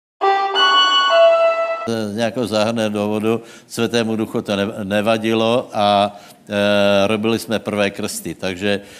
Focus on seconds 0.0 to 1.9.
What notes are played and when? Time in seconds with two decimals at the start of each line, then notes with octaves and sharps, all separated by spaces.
0.22 G4
0.55 C#6 F#6
1.12 E5